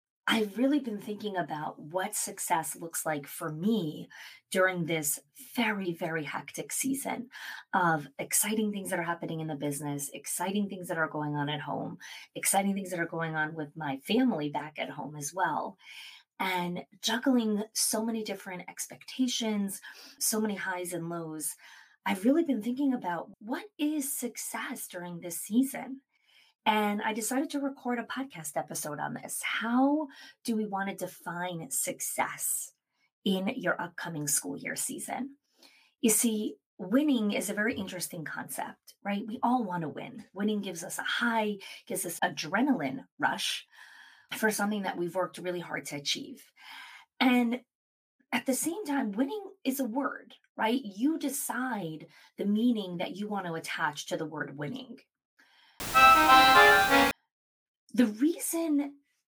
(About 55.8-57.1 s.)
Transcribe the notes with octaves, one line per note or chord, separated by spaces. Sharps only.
E5 G5
D#4
E5 G5 C6
G#4 D5 F5
G5
A#3 B3 C#4